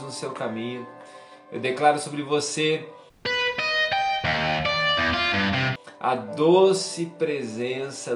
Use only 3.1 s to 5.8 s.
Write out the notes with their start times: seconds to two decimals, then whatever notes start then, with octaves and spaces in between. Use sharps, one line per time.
3.26 B4
3.59 D#5
3.92 G5
4.24 D#2
4.66 D5
4.97 E2
5.13 F4
5.33 G2
5.53 C3